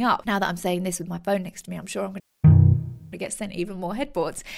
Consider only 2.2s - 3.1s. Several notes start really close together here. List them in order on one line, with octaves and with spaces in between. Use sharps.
D#3 F#2 B2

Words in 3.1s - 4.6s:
to get sent even more headboards.